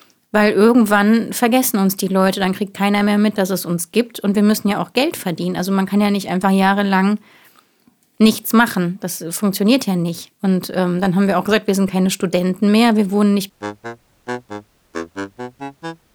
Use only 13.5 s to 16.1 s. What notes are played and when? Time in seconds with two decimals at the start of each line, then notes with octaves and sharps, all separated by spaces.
13.62 G#2
13.84 A#2
14.28 B2
14.50 G#2
14.95 E2
15.17 G2
15.39 B2
15.61 C#3
15.83 E3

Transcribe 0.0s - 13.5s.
Weil irgendwann vergessen uns die Leute, dann kriegt keiner mehr mit, dass es uns gibt. Und wir müssen ja auch Geld verdienen. Also man kann ja nicht einfach jahrelang nichts machen. Das funktioniert ja nicht. Und ähm, dann haben wir auch gesagt, wir sind keine Studenten mehr, wir wohnen nicht